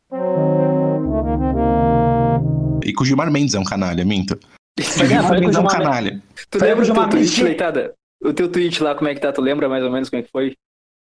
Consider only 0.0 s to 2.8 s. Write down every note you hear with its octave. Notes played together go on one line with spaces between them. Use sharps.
F#3 C4
D#3
C4
D#3
C#2 A3
A#3
C#2
C4
C3 A#3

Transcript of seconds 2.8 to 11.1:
E que o Gilmar Mendes é um canalha, minto. O Gilmar Mendes é um canalha. Tu lembra o teu tweet, Leitada? O teu tweet lá, como é que tá? Tu lembra mais ou menos como é que foi?